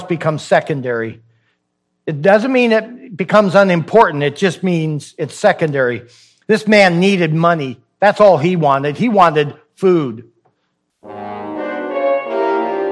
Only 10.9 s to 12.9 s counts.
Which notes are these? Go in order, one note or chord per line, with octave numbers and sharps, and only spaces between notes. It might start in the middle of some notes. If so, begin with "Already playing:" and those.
D#2 G#2
B3 D4 F#4 C5
C#3 C#5
A#3 E4 G4
F3 D4 F4 G4